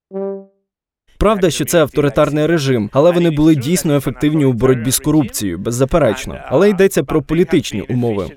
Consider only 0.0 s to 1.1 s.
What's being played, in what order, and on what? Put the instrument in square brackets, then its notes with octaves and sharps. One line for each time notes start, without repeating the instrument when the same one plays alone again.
[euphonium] G3